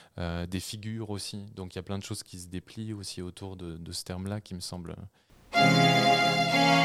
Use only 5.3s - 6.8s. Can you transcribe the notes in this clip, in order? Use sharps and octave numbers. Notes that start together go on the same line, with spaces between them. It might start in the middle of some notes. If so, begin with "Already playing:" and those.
C3 E3 G#3 C#4 F5
E3 A#3 C#4 F5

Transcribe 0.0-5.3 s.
euh, des figures aussi. Donc il y a plein de choses qui se déplient aussi autour de, de ce terme-là qui me semble